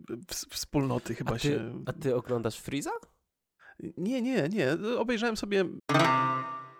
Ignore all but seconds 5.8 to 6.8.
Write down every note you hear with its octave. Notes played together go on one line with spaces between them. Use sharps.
D3
D#3
E3
C3